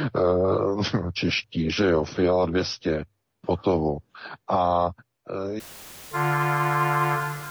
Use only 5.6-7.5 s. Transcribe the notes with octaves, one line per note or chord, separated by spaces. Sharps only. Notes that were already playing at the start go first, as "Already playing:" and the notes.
D3 F4